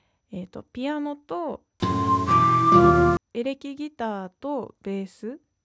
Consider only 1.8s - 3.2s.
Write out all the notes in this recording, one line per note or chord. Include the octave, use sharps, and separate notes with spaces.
F#2 A2 C6
B2 E3 D6
D#2 B2 G3 F4